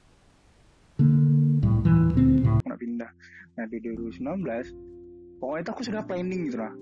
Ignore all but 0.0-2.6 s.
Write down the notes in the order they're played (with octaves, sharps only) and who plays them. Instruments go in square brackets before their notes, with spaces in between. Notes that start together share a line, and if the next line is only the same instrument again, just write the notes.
[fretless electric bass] D3 A#3
C2 A2 G3
D#2 A#2 E3
D2 C4
C#2 A2 C3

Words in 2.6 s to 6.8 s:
aku nak pindah nah di 2019 pokoknya itu aku sudah planning gitu lah.